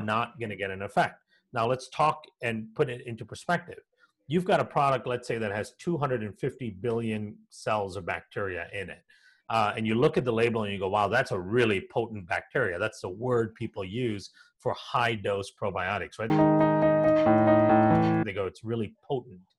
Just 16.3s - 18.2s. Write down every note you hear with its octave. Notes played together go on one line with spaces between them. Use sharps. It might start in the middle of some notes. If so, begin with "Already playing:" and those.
Already playing: D#3 G#3
D#4
D#4
D#4
D#4
A2
D#4
A2
E3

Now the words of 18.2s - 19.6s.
They go, it's really potent.